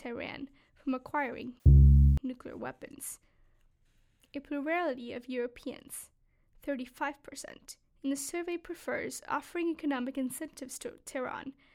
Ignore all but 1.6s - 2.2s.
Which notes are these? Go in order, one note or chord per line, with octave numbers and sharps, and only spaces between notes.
C#2